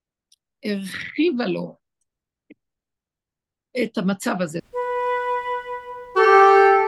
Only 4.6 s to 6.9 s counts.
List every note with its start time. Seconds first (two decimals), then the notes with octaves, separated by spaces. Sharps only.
4.74 B4
6.16 G4 A4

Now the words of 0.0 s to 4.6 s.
הרחיבה לו את המצב הזה.